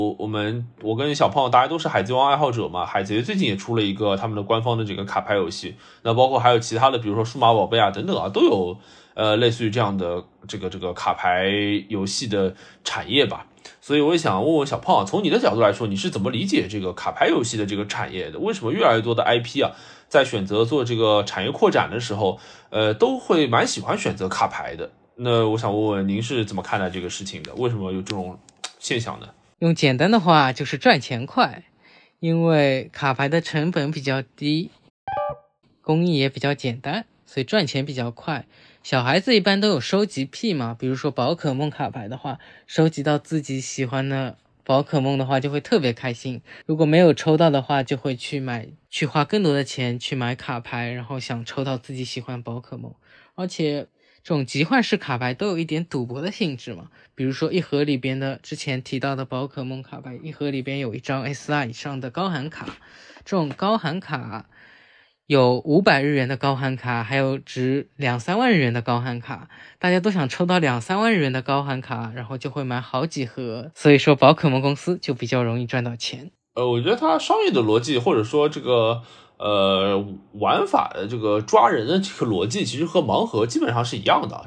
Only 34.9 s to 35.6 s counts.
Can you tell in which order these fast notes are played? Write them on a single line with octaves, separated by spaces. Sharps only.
G5 G#5 D5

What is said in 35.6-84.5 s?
工艺也比较简单，所以赚钱比较快。小孩子一般都有收集癖嘛，比如说宝可梦卡牌的话，收集到自己喜欢的宝可梦的话，就会特别开心。如果没有抽到的话，就会去买，去花更多的钱去买卡牌，然后想抽到自己喜欢宝可梦。而且 这种集换式卡牌都有一点赌博的性质嘛，比如说一盒里边的之前提到的宝可梦卡牌，一盒里边有一张 S R 以上的高含卡，这种高含卡。有五百日元的高含卡，还有值两三万日元的高含卡，大家都想抽到两三万日元的高含卡，然后就会买好几盒，所以说宝可梦公司就比较容易赚到钱。呃，我觉得它商业的逻辑，或者说这个呃玩法的这个抓人的这个逻辑，其实和盲盒基本上是一样的。